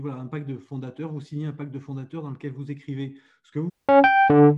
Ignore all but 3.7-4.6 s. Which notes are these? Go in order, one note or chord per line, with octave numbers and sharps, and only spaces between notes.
C#4
G5
D3